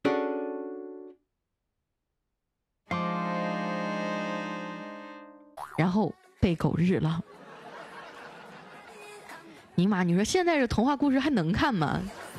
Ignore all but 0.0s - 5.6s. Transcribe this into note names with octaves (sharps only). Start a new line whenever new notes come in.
C#4 D4 F#4 G#4 A4 D5
F3 G#3 D4 D#4 C5 F5 C6 D6